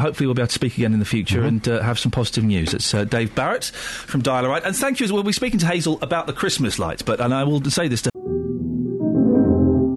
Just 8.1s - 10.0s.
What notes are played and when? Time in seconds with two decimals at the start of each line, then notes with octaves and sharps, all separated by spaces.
8.15 F#4
8.25 E2 G4
8.41 B2
8.56 E2
8.70 B2
8.85 F3 G4
9.00 A1 D#4
9.14 A1 C4
9.25 B3
9.30 G#2 C4
9.45 F1 C4
9.60 C3
9.74 C3